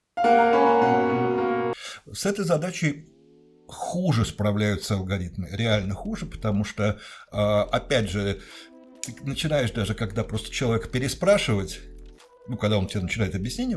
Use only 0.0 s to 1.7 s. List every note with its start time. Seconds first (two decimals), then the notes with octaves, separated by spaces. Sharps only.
0.17 F5
0.24 A#3 F#5
0.39 A#5
0.53 C#4 B5
0.66 F#5
0.81 B2 F#5
1.10 B2
1.38 A#3